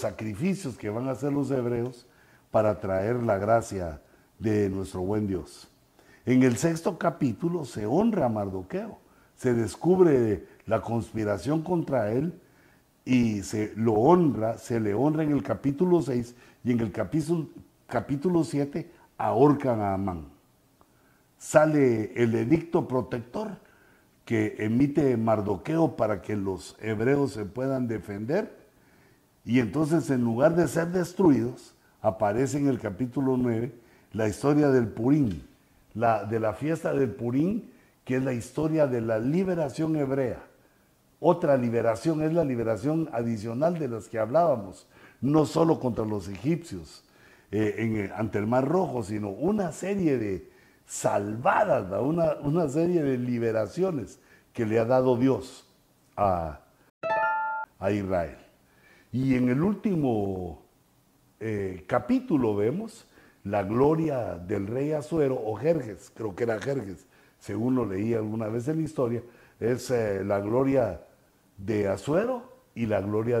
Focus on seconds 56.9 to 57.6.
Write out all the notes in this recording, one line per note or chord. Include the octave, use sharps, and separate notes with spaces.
E5
A5
D#5
F6